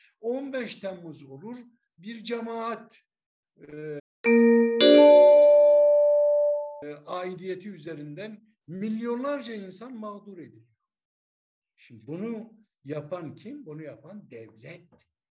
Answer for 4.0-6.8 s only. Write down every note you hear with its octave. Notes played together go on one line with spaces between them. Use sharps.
A#3 A#4
D4 F#4 G#4 C5 D5
D5 A5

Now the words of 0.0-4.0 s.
15 Temmuz olur. Bir cemaat e,